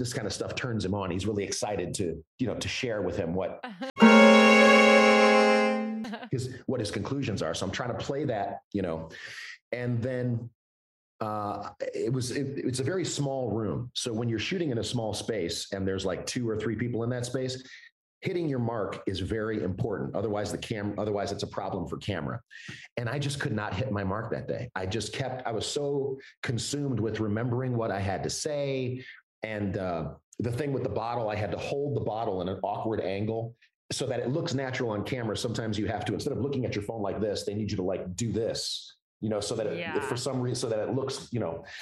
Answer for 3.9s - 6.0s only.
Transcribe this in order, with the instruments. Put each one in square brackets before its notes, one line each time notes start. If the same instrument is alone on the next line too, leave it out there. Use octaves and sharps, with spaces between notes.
[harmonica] G#3 C4 [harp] A3 A#4 F6 [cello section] C#5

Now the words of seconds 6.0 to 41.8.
his what his conclusions are. So I'm trying to play that you know, and then uh, it was it, it's a very small room. So when you're shooting in a small space and there's like two or three people in that space, hitting your mark is very important. Otherwise, the cam, otherwise it's a problem for camera. And I just could not hit my mark that day. I just kept, I was so consumed with remembering what I had to say. And uh, the thing with the bottle, I had to hold the bottle in an awkward angle so that it looks natural on camera. Sometimes you have to, instead of looking at your phone like this, they need you to like do this you know, so that it, yeah. for some reason, so that it looks, you know,